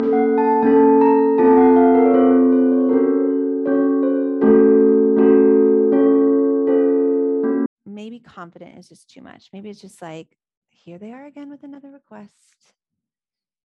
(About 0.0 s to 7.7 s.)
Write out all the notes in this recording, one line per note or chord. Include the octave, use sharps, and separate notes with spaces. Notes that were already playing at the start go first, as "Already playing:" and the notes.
Already playing: A#3 C#4 A4
F#5
A5
A#3 C#4 A4 A5
A#5
C4 F4 A4 A5
F#5
F5
A#4
C#5
C4 F4 A4 C5
C5
C#5
C5
C#4 F#4 A4 A#4
C5
C#4 F#4 A4 C#5
C5
A3 C#4 F#4 A4
A3 C#4 F#4 A4
C#4 F4 A4 C#5
C#4 F4 A4 C5
A#3 C#4 F#4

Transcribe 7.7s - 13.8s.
maybe confident is just too much. Maybe it's just like, here they are again with another request.